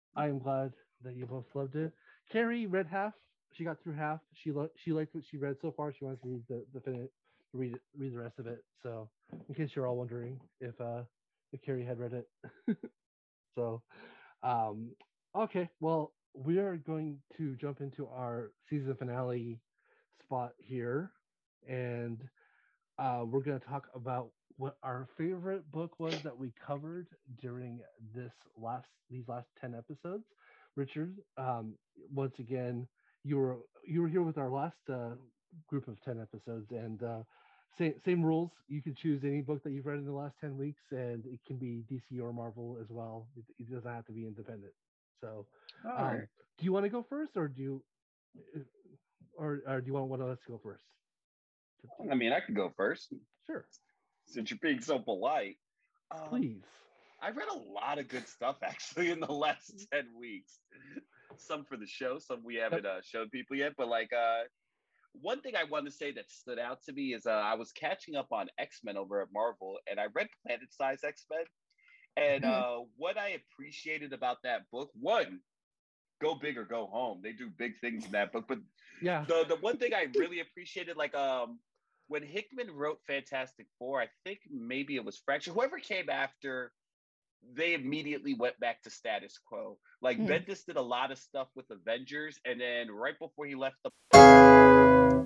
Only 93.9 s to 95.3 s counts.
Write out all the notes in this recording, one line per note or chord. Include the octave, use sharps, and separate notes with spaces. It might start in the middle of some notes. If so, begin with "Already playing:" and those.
D#2 C3 G#4 B4 C#5 E5 F5